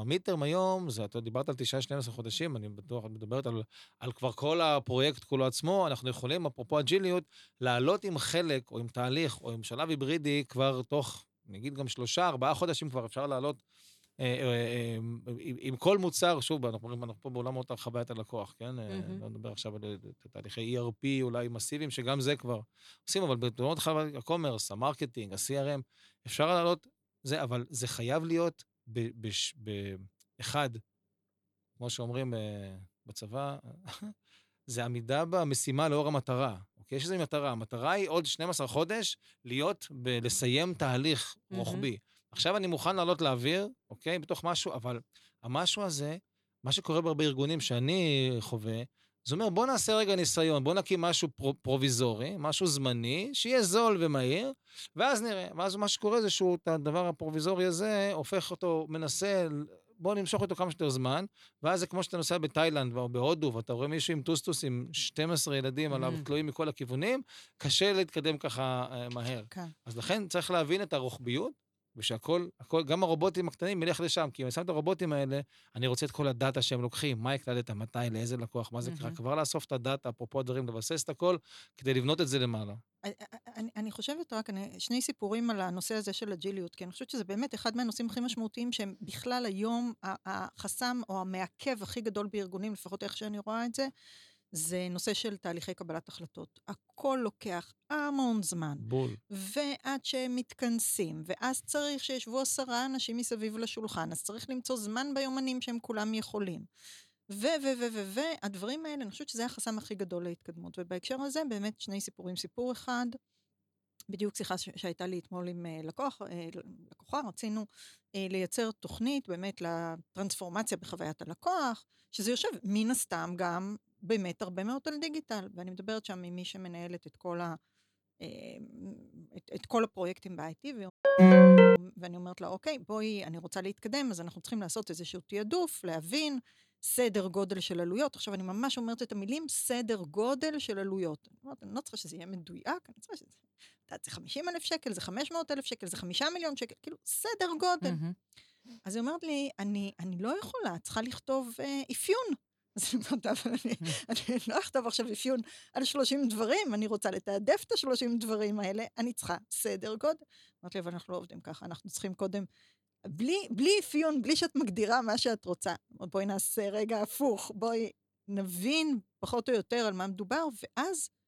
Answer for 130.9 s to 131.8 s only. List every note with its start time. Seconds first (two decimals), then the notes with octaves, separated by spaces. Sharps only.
131.05 C#5
131.19 F#3
131.31 C5
131.58 A#4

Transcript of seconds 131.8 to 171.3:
ואני אומרת לה, אוקיי, בואי, אני רוצה להתקדם, אז אנחנו צריכים לעשות איזשהו תעדוף, להבין סדר גודל של עלויות. עכשיו, אני ממש אומרת את המילים סדר גודל של עלויות. אני אומרת, אני לא צריכה שזה יהיה מדויק, אני צריכה שזה... את יודעת, זה 50 אלף שקל, זה 500 אלף שקל, זה 5 מיליון שקל, כאילו, סדר גודל. מהמם. אז היא אומרת לי, אני, אני לא יכולה, צריכה לכתוב אה, אפיון. אז אני לא אכתוב עכשיו אפיון על 30 דברים, אני רוצה לתעדף את ה-30 דברים האלה, אני צריכה סדר גודל. אמרתי לי, אבל אנחנו לא עובדים ככה, אנחנו צריכים קודם, בלי, בלי אפיון, בלי שאת מגדירה מה שאת רוצה. בואי נעשה רגע הפוך, בואי נבין פחות או יותר על מה מדובר, ואז